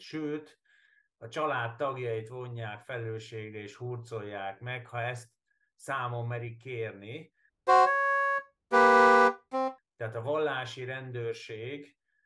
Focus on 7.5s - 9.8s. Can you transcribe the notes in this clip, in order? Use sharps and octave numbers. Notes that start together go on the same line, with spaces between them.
F#4 C5
C#5
A#3 G4 B4
C4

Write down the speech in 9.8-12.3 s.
Tehát a vallási rendőrség